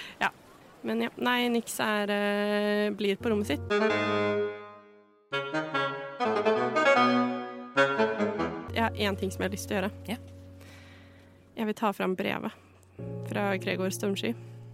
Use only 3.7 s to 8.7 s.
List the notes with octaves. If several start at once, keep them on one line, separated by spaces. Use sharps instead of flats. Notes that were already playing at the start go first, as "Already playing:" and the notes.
G#3
A3
G#2 G#3
C#3 C#4
D#3 D#4
C#3 C#4
B3
A2 A3
G#2 G#3
A2 A3
B2 B3
D#4
C#4
B2 B3
C#3 C#4
A2 A3
G#2 G#3
E2 E3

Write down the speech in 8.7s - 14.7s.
Jeg har én ting som jeg har lyst til å gjøre. Ja. Jeg vil ta fram brevet fra Gregor Stormsky,